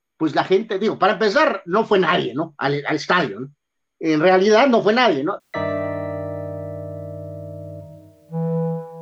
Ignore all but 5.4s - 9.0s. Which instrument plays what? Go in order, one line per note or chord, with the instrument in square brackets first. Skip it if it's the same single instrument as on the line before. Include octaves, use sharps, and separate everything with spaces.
[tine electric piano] G2 D#3 D#4 D5 E5 B6
[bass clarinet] E3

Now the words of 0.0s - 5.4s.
pues la gente, digo, para empezar, no fue nadie, ¿no? Al, estadio, En realidad no fue nadie, ¿no?